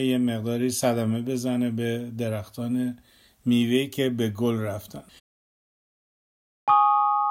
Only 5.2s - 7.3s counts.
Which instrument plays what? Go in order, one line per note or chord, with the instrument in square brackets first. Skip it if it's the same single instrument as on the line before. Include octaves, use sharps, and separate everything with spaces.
[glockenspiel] G#5 C#6 D#6